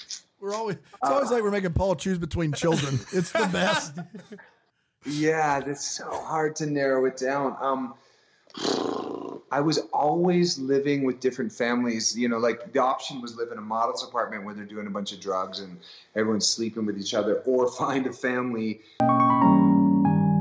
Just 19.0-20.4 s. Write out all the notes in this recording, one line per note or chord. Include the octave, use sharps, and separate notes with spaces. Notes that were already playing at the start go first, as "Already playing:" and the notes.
Already playing: B2 A#3 C#4 D#5 G5
C#6
C#6
B5
G#2 E3 G3 A#3 C#4 A#5
G2 D#3 G3 G#5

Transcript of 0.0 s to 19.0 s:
We're always it's always like we're making Paul choose between children. It's the best. Yeah, that's so hard to narrow it down. Um, I was always living with different families. You know, like the option was live in a model's apartment where they're doing a bunch of drugs and everyone's sleeping with each other, or find a family